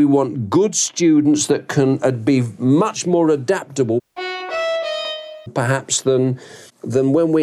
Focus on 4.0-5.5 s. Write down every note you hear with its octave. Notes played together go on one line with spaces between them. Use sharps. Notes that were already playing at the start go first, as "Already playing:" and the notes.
F#4
E5
D#5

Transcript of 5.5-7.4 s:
perhaps, than than when we